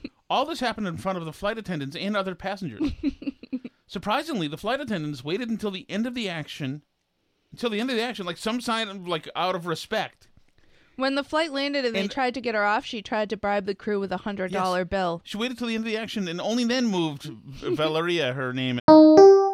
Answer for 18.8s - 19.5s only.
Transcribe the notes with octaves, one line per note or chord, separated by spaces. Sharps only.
D#4
G4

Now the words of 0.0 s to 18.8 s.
All this happened in front of the flight attendants and other passengers. Surprisingly, the flight attendants waited until the end of the action, until the end of the action, like some sign of like out of respect. When the flight landed and, they tried to get her off, she tried to bribe the crew with a hundred dollar bill. She waited till the end of the action and only then moved Valeria, her name